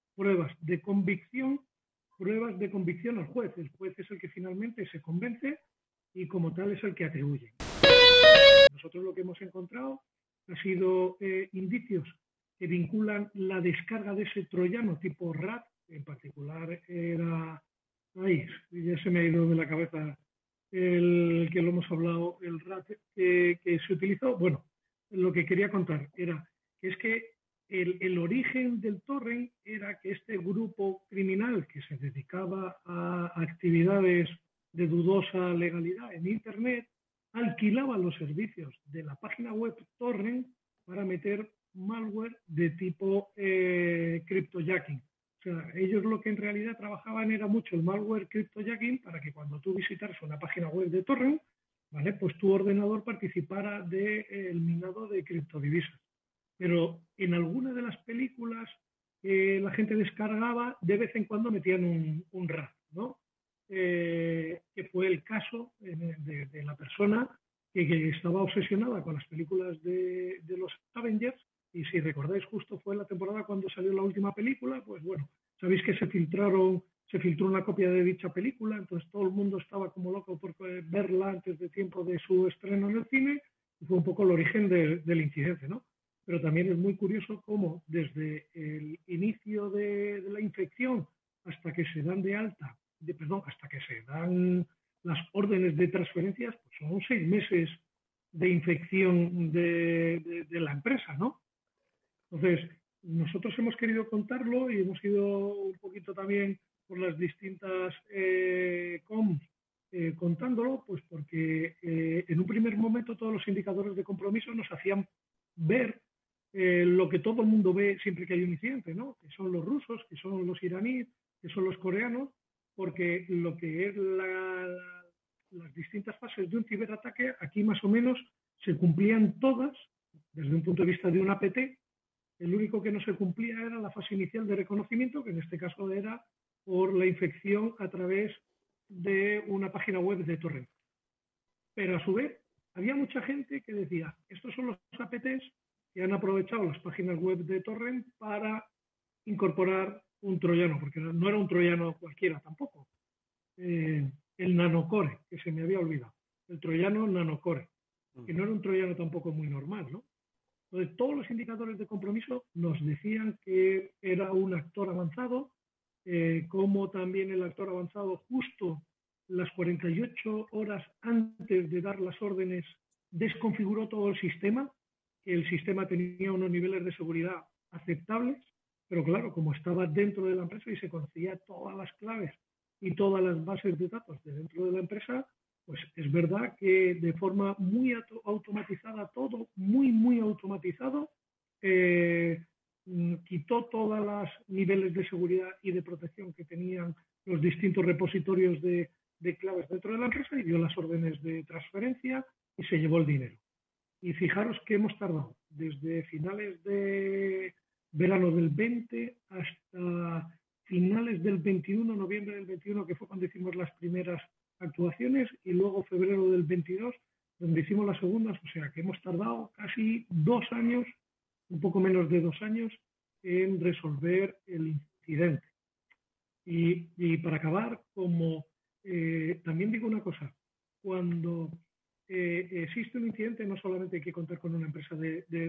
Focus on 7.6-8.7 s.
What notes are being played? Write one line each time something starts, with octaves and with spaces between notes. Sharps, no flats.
C#5
B4
D#5
C#5